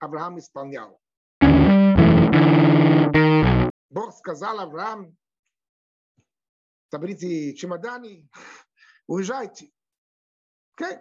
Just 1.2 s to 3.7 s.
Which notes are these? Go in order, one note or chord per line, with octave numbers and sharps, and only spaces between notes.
A1 D#2 D3 C#4
G3
E1 F#2 E3 A3
D3 E3
D#3
B1